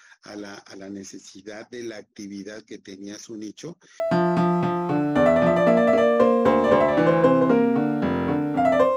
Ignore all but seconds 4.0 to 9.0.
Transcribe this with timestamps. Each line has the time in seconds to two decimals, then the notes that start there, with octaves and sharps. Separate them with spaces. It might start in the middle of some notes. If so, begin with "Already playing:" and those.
Already playing: E5
4.11 F3
4.37 F3
4.63 F3
4.89 D3
5.16 E2 D5
5.26 E5
5.36 D5
5.42 F3 E5
5.56 D5
5.66 A#3 E5
5.77 D5
5.87 E5
5.93 A#3 D5
6.20 A#3 C5
6.45 D2 C5
6.64 D5
6.71 D2 C5
6.80 E5
6.88 D5
6.97 E3
7.06 C5
7.24 C3 C5
7.41 C5
7.49 A#3 A#4
7.76 D3
8.02 F1
8.28 D3
8.54 F2 F5
8.65 E5
8.72 D5
8.79 C5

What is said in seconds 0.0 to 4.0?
a la, a la, necesidad de la actividad que tenía su nicho